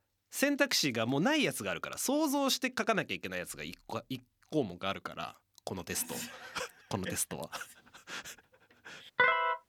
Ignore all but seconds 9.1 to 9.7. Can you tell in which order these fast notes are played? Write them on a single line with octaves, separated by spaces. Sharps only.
B4 C5 E5 B5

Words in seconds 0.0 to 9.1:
選択肢がもうないやつがあるから。想像して書かなきゃいけないやつが1個一項目あるから。このテスト。このテストは。